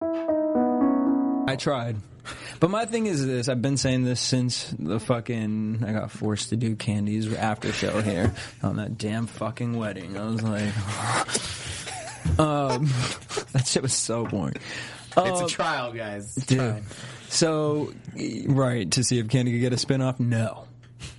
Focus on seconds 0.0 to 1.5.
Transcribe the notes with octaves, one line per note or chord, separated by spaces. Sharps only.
E4
D#4
B3
C#4
C#4